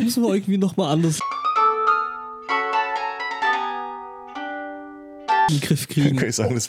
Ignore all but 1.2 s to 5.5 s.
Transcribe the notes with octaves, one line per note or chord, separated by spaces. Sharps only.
C#6
D6
D#6
B3 E4 A4 D6 E6
D#6 F6
C#4 F#4 A4 B5 C#6
A5 B5
G#5 A#5
B5
A#5
B3 E4 G4 A5
G#5 A#5
D4 G4
A#3 D4 G4 G5 A5